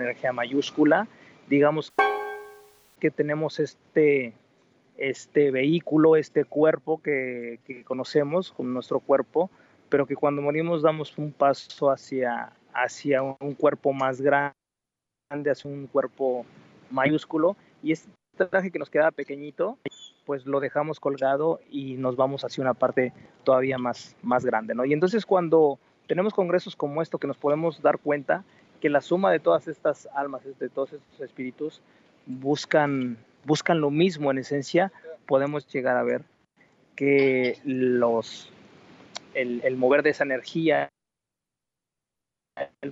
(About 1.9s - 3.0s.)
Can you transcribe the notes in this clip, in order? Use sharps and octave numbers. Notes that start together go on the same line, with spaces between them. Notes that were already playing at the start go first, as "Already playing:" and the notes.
G#4 G5 C#6